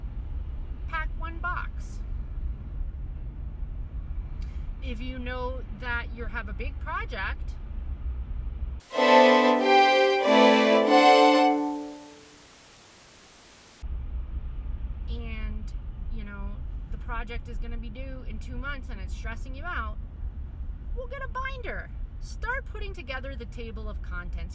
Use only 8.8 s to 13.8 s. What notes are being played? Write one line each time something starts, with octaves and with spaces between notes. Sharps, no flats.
B3 D4 A4 C5 E5
G4 C5 G5
A3 C4 E4 B4 D5
D4 A4 C5 F#5